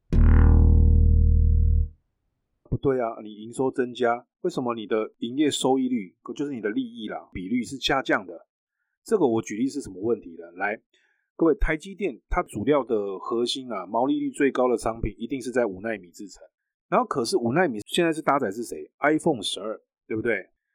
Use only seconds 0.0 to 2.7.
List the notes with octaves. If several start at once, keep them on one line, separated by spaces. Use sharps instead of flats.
D#1 G#3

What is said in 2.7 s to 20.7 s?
不对啊，你营收增加，为什么你的营业收益率就是你的利益啦比率是下降的？这个我举例是什么问题呢？来，各位，台积电它主料的核心啊，毛利率最高的商品一定是在五奈米制程。然后，可是五奈米现在是搭载是谁？iPhone 十二，对不对？